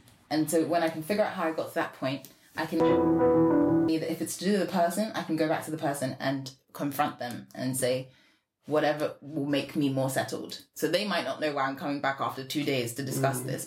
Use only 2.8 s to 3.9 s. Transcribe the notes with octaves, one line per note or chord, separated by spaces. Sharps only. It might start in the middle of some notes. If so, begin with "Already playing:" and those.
Already playing: E3 B3
F2
E3
B3
E3
D4
E3